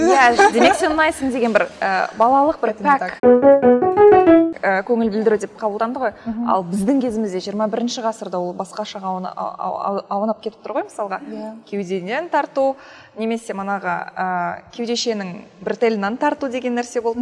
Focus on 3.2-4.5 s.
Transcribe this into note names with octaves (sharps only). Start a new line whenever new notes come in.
B3
C#4
B3
F#4
G#4
F#4
E4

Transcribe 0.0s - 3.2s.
Иә демек сен ұнайсың деген бір ә, балалық бір пәк так.